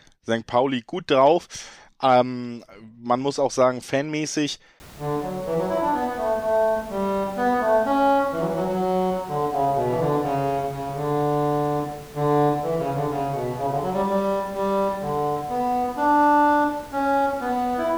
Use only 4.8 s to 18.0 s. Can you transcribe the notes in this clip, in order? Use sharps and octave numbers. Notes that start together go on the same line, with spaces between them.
D3
F#3
E3
F#3
E4
D4
B3
B3
A3
A3
G3
B3
A3
C#4
E3
F#3
E3
F#3
F#3
D3
C#3
B2
E3
D3
C#3
C#3
D3
D3
E3
C#3
D3
C#3
B2
C#3
D3
F#3
G3
G3
G3
D3
B3
D4
C#4
B3
E4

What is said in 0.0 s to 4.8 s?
St. Pauli gut drauf. Ähm, man muss auch sagen, fanmäßig,